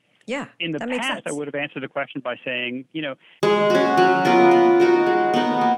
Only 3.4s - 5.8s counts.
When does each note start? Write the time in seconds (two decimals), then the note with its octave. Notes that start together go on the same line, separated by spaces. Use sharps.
3.43 G#3
3.70 C#4 F#4
3.97 F#3
4.25 B3 F4 A#4
4.51 B3
4.80 D#4 F#4 A#4
5.06 G#3
5.34 B3 D#4 A#4
5.61 A#3